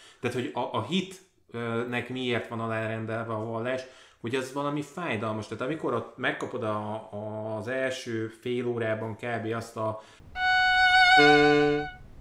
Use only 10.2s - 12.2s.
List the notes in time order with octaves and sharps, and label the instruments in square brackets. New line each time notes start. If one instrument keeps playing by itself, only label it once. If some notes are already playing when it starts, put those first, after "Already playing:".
[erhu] F#5
[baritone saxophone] D3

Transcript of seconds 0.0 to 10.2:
Tehát, hogy a, a hitnek miért van alárendelve a vallás, hogy az valami fájdalmas. Tehát amikor ott megkapod a, a, az első fél órában kb. azt a,